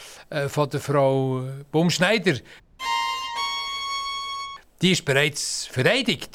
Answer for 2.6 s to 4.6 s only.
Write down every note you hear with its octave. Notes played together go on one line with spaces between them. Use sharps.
A#5 C6
C#6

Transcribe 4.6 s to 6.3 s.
die ist bereits vereidigt.